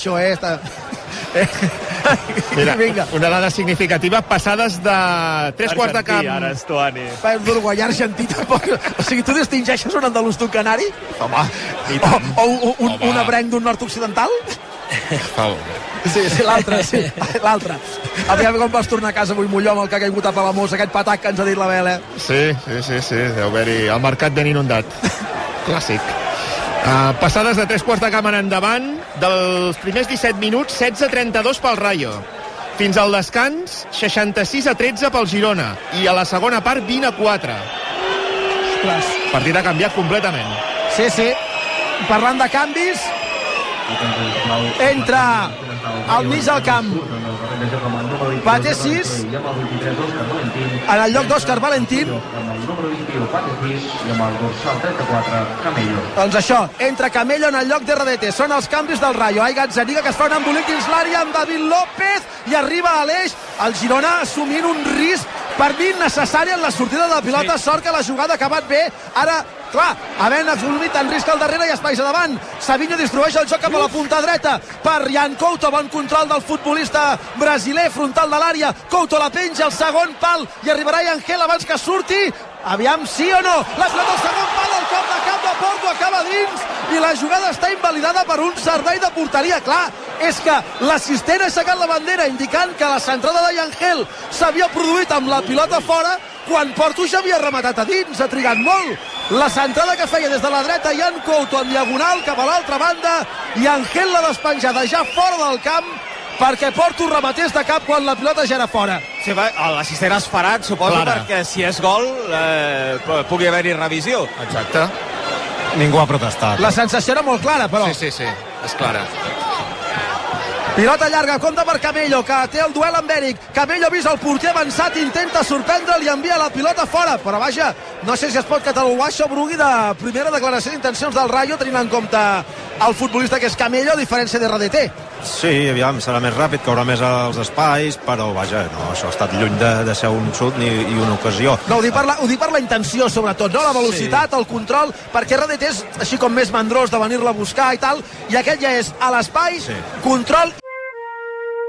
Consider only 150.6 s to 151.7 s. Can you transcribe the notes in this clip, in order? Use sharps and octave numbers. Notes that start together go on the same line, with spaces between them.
C5
A#4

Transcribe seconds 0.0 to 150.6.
això, eh, esta... Mira, Vinga. una dada significativa, passades de tres quarts de camp. Ara, Stuani. Va, un uruguaià argentí tampoc. O sigui, tu distingeixes un andalús d'un canari? Home, i O, o un, un, un abrenc d'un nord-occidental? Sí, sí, l'altre, sí, l'altre. Aviam com vas tornar a casa avui, Molló, amb el que ha caigut a Palamós, aquest patac que ens ha dit la Vela. Sí, sí, sí, sí, deu haver-hi el mercat ben inundat. Clàssic. Uh, passades de tres quarts de en endavant, dels primers 17 minuts, 16-32 pel Rayo. Fins al descans, 66 a 13 pel Girona. I a la segona part, 20 a 4. Ostres. Partit ha canviat completament. Sí, sí. Parlant de canvis, entra al mig del camp. Pate 6 en el lloc d'Òscar Valentín. Doncs això, entra Camello en el lloc de Redete són els canvis del Rayo, Ai Gazzaniga que es fa un embolic dins l'àrea amb David López i arriba a l'eix, el Girona assumint un risc per mi necessari en la sortida de la pilota, sí. sort que la jugada ha acabat bé, ara clar, havent assumit en risc al darrere i espais a davant Savinho distribueix el joc cap a la punta dreta per Jan Couto, bon control del futbolista brasiler, frontal de l'àrea. Couto la penja, el segon pal i arribarà Angel abans que surti. Aviam sí o no, la pilota al segon pal el cop de cap de Porto acaba dins i la jugada està invalidada per un servei de porteria, clar és que l'assistent ha aixecat la bandera indicant que la centrada de Yangel s'havia produït amb la pilota fora quan Porto ja havia rematat a dins, ha trigat molt la centrada que feia des de la dreta Jan Couto en diagonal cap a l'altra banda i Angel la despenjada ja fora del camp perquè Porto rematés de cap quan la pilota ja era fora Sí, va, l'assistent esperat, suposo, Clara. perquè si és gol eh, pugui haver-hi revisió. Exacte. Ningú ha protestat. la sensació era molt clara però Sí, sí, sí, és clara. Pilota llarga, compta per Camello, que té el duel amb Eric. Camello vist el porter avançat, intenta sorprendre'l i envia la pilota fora. Però vaja, no sé si es pot catalogar això, Brugui, de primera declaració d'intencions del Rayo, tenint en compte el futbolista que és Camello, a diferència de RDT. Sí, aviam, serà més ràpid, caurà més als espais, però vaja, no, això ha estat lluny de, de ser un xut ni, i una ocasió. No, ho dic, per la, ho dic per la intenció, sobretot, no? La velocitat, sí. el control, perquè RDT és així com més mandrós de venir-la a buscar i tal, i aquest ja és a l'espai, sí. control,